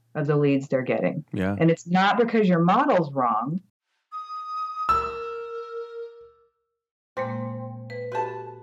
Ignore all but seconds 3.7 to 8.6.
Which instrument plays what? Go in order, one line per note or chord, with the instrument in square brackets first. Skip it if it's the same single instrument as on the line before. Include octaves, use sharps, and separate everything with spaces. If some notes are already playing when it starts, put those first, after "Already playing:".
[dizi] D#6
[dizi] A#4 [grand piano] E6
[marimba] A#2 G#3 A#3 [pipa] C4
[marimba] B4
[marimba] F#4 G4 A4 [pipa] B4 A5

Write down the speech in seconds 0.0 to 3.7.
of the leads they're getting. Yeah. And it's not because your model's wrong,